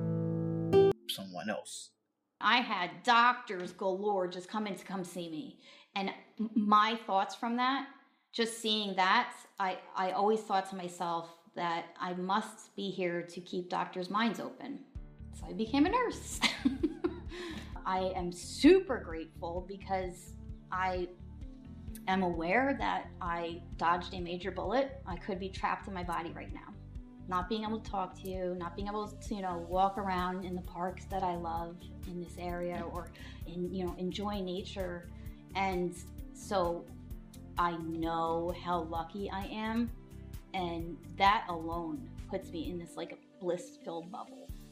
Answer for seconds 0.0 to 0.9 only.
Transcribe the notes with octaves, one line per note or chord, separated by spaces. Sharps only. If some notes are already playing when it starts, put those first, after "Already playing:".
Already playing: A2 E3
G4